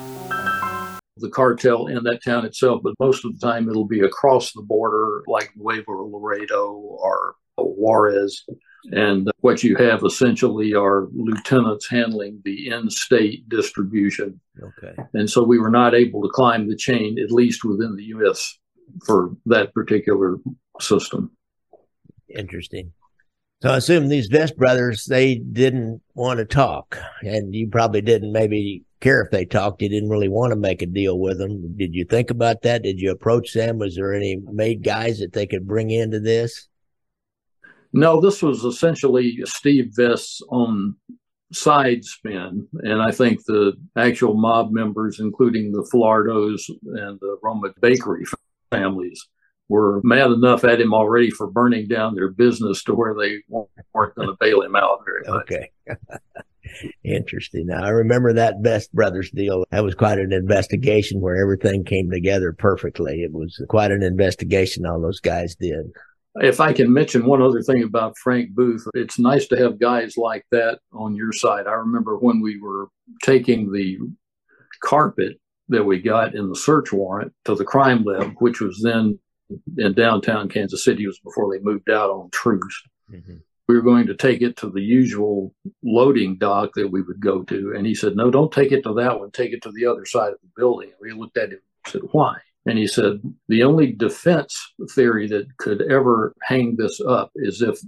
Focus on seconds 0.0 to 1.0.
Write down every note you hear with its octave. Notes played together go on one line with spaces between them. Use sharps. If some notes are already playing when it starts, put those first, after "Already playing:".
Already playing: C3
F#3
E6 G6
G2
E6 G6
F#3 C6 E6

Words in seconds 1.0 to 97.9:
the cartel in that town itself, but most of the time it'll be across the border, like Nuevo Laredo or Juarez. And what you have essentially are lieutenants handling the in state distribution. Okay. And so we were not able to climb the chain, at least within the U.S., for that particular system. Interesting. So I assume these Vest brothers, they didn't want to talk, and you probably didn't maybe care if they talked. You didn't really want to make a deal with them. Did you think about that? Did you approach them? Was there any made guys that they could bring into this? No, this was essentially Steve Vest's own side spin. And I think the actual mob members, including the Filardos and the Roma Bakery families, were mad enough at him already for burning down their business to where they weren't going to bail him out very much. Okay. Interesting. Now, I remember that Vest Brothers deal. That was quite an investigation where everything came together perfectly. It was quite an investigation all those guys did. If I can mention one other thing about Frank Booth, it's nice to have guys like that on your side. I remember when we were taking the carpet that we got in the search warrant to the crime lab, which was then in downtown Kansas City, it was before they moved out on truce. Mm-hmm. We were going to take it to the usual loading dock that we would go to. And he said, No, don't take it to that one. Take it to the other side of the building. And we looked at him and said, Why? And he said, the only defense theory that could ever hang this up is if